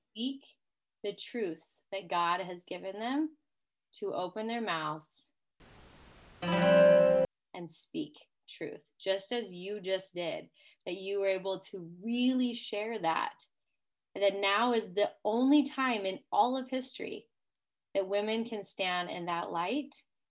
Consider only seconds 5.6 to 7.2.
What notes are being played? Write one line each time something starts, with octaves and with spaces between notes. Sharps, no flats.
E3 F3 G3 C4 E4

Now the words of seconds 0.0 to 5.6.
speak the truth that God has given them to open their mouths